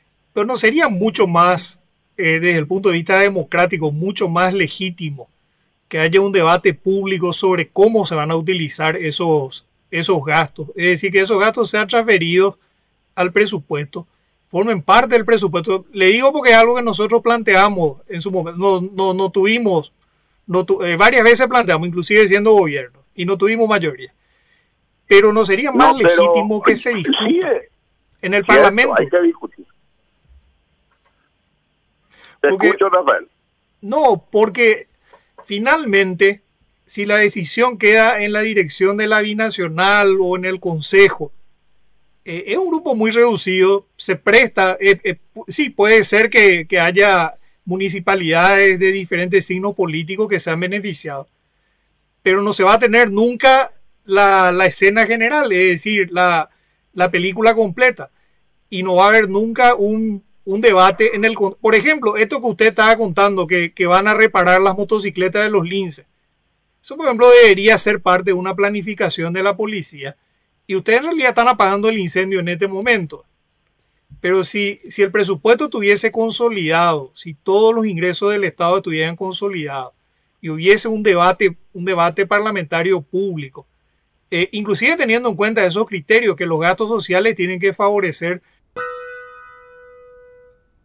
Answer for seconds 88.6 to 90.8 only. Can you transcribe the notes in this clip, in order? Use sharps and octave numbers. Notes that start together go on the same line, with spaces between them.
B4 D#6 E6 F#6 A#6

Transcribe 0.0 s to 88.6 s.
pero no sería mucho más, eh, desde el punto de vista democrático, mucho más legítimo que haya un debate público sobre cómo se van a utilizar esos, esos gastos. Es decir, que esos gastos sean transferidos al presupuesto, formen parte del presupuesto. Le digo porque es algo que nosotros planteamos en su momento, no, no, no tuvimos, no eh, varias veces planteamos, inclusive siendo gobierno, y no tuvimos mayoría pero no sería más legítimo que se discuta en el Parlamento. Hay que discutir. Te escucho, Rafael. No, porque finalmente si la decisión queda en la dirección de la binacional o en el consejo, eh, es un grupo muy reducido, se presta, eh, eh, sí, puede ser que, haya municipalidades de diferentes signos políticos que se han beneficiado, pero no se va a tener nunca la, escena general, es decir, la, película completa, y no va a haber nunca un, debate en el... Por ejemplo, esto que usted estaba contando, que, que van a reparar las motocicletas de los linces, eso por ejemplo debería ser parte de una planificación de la policía y ustedes en realidad están apagando el incendio en este momento. Pero si, si el presupuesto estuviese consolidado, si todos los ingresos del Estado estuvieran consolidados y hubiese un debate, un debate parlamentario público, eh, inclusive teniendo en cuenta esos criterios que los gastos sociales tienen que favorecer